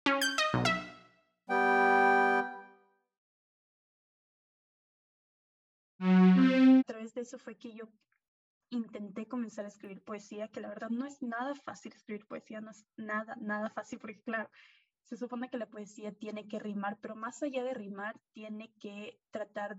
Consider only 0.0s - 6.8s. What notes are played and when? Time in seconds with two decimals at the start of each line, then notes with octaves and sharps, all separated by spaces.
0.06 C#4
0.21 G6
0.38 D#5
0.54 B1
0.65 E5
1.49 G3 B3 G5
5.99 F#3
6.34 C4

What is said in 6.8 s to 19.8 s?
través de eso fue que yo intenté comenzar a escribir poesía, que la verdad no es nada fácil escribir poesía, no es nada, nada fácil, porque claro, se supone que la poesía tiene que rimar, pero más allá de rimar, tiene que tratar